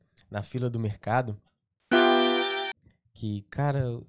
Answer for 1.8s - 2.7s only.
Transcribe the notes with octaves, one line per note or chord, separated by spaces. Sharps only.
B3 F4 G4 E5 G5 A#5 F#6 A6